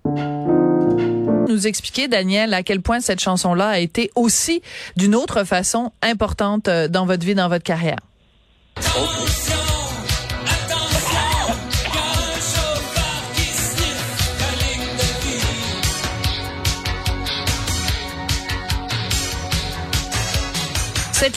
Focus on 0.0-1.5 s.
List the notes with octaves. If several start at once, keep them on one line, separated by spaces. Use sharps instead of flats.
D3
F3 C4 D#4
A#2
F3 A3 D4